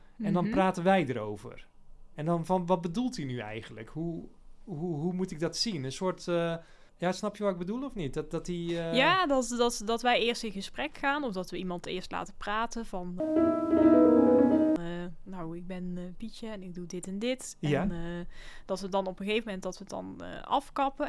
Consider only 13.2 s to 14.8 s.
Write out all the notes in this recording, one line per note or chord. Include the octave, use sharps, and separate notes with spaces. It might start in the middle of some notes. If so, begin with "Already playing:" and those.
Already playing: D#4
E4
E4
D#4
E4
B3
A#3
C#4
B3
C#4
D#4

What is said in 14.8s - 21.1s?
eh, nou, ik ben eh, Pietje en ik doe dit en dit. Ja. En dat we dan op een gegeven moment dat we het dan afkappen...